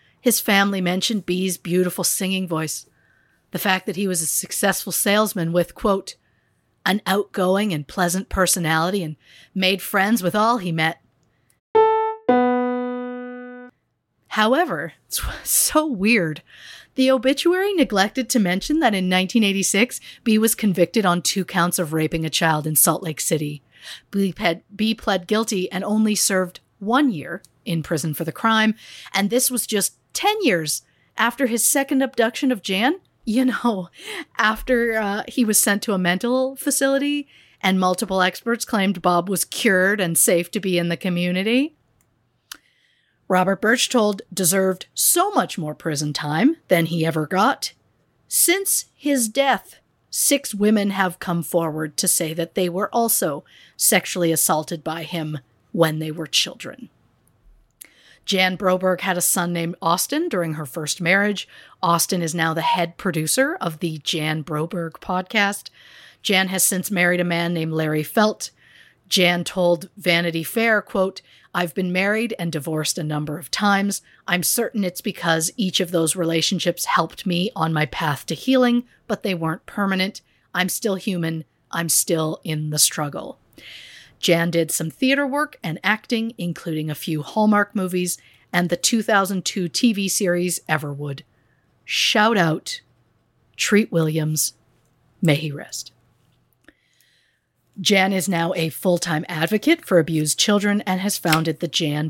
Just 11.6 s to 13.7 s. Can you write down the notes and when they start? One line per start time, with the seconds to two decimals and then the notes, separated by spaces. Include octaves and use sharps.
11.75 A4
12.29 B3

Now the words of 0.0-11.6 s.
his family mentioned B's beautiful singing voice, the fact that he was a successful salesman with, quote, an outgoing and pleasant personality and made friends with all he met.